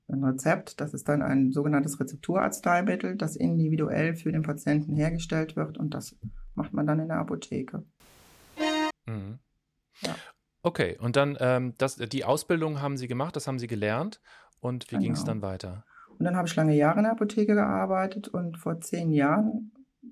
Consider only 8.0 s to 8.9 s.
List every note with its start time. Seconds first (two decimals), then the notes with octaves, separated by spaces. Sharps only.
8.59 D#4 F4 D#5 A#5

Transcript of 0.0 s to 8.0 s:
ein Rezept. Das ist dann ein sogenanntes Rezepturarzneimittel, das individuell für den Patienten hergestellt wird und das macht man dann in der Apotheke.